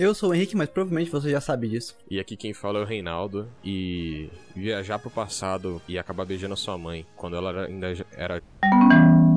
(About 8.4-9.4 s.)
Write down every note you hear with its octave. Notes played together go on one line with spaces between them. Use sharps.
G3
B3
C#4
E3